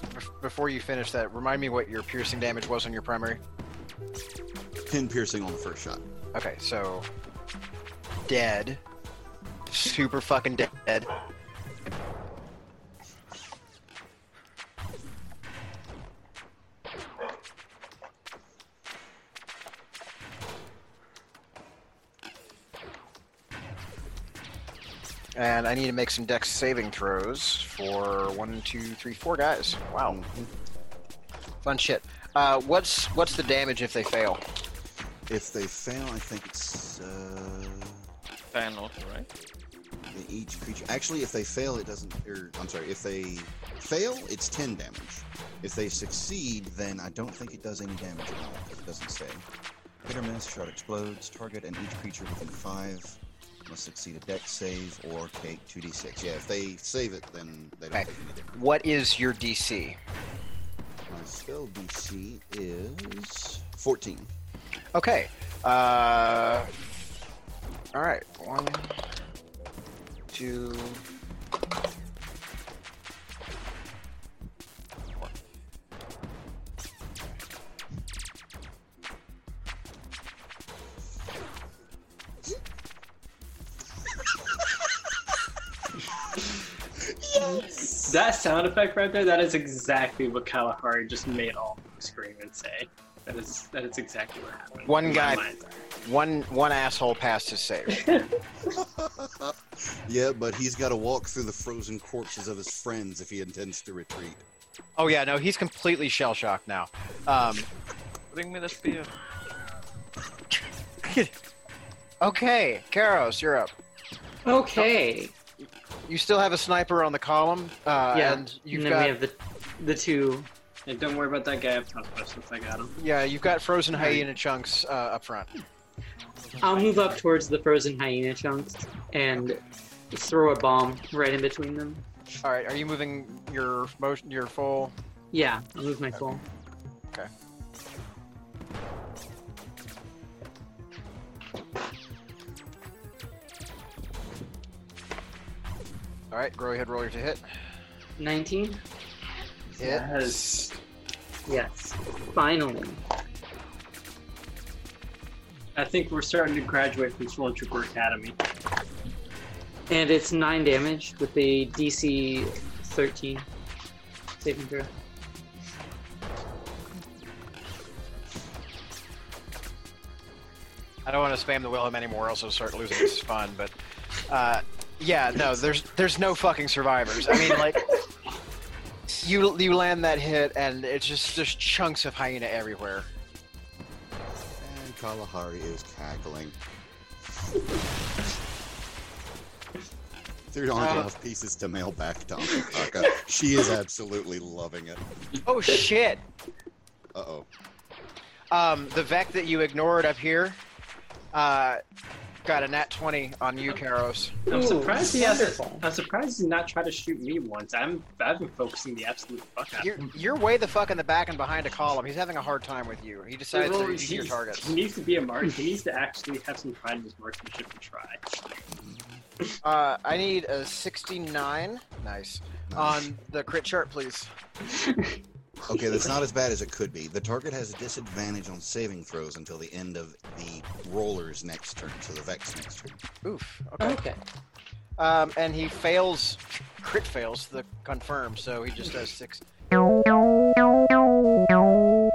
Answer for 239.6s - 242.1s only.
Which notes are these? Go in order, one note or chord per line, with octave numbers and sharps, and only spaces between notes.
F#3 B4
A3 C5
C#5
A3 F5
A#3 E5
B3
B3
C4
C4
B3
A#3 E5
F#3
F#3
G3
G#3
A3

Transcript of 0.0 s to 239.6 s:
before you finish that, remind me what your piercing damage was on your primary. Pin piercing on the first shot. Okay, so dead, super fucking dead. And I need to make some dex saving throws for one, two, three, four guys. Wow, fun shit. Uh, what's what's the damage if they fail? If they fail, I think it's uh, 10 also, right? each creature. Actually, if they fail, it doesn't. Or I'm sorry, if they fail, it's ten damage. If they succeed, then I don't think it does any damage at all. 'cause It doesn't say. Hit or miss, shot explodes. Target and each creature within five must succeed a dex save or take 2d6. Yeah, if they save it, then they don't Okay. take any damage. What is your DC? My spell DC is 14. Okay. Uh. All right. One, two. That sound effect right there, that is exactly what Kalahari just made all scream and say. That is that is exactly what happened. One guy- One one asshole passed his save. Yeah, but he's got to walk through the frozen corpses of his friends if he intends to retreat. Oh yeah, no, he's completely shell shocked now. Um. Bring me the spear. Okay, Karos, you're up. Okay. You still have a sniper on the column. Uh, yeah. And you've and then got we have the the two. And don't worry about that guy up top since I got him. yeah, you've got frozen hyena chunks uh, up front. I'll move up towards the frozen hyena chunks and throw a bomb right in between them. All right, are you moving your motion, your full? Yeah, I'll move my full. Okay. All right, go ahead, roll your to hit. 19? Hit. Yes. Yes. Finally. I think we're starting to graduate from Stormtrooper Academy. And it's 9 damage with the DC 13 saving throw. I don't want to spam the Wilhelm anymore, else I'll start losing this fun. But uh, yeah, no, there's there's no fucking survivors. I mean, like you you land that hit, and it's just just chunks of hyena everywhere. And Kalahari is cackling. There aren't Uh, enough pieces to mail back to Ankaka. she is absolutely loving it. Oh shit! Uh oh. Um, the Vect that you ignored up here, uh, got a nat twenty on you, Karos. I'm Ooh, surprised he hasn't. I'm surprised he's not tried to shoot me once. I'm. I've been focusing the absolute fuck out. You're of him. you're way the fuck in the back and behind a column. He's having a hard time with you. He decides Well, to use your he- targets. He needs to be a mark. He needs to actually have some pride in his marksmanship and try. Uh, I need a 69. Nice. On the crit chart, please. Okay, that's not as bad as it could be. The target has a disadvantage on saving throws until the end of the roller's next turn, so the Vect's next turn. Oof. Okay. Okay. Um, and he fails, crit fails the confirm, so he just does six